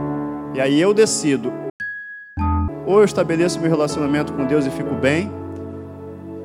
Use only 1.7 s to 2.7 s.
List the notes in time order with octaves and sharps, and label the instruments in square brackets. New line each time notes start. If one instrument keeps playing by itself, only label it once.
[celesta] G#6
[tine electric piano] E2 G#3 [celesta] D4 A5 D#6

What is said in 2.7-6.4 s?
ou eu estabeleço meu relacionamento com Deus e fico bem,